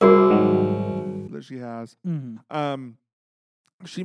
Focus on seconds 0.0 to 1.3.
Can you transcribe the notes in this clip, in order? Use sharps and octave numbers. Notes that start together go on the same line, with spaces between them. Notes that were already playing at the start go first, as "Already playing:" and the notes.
C2 F#4 G#4 A#4
G#2 D#3 F#3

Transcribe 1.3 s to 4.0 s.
that she has. Mhm. Um she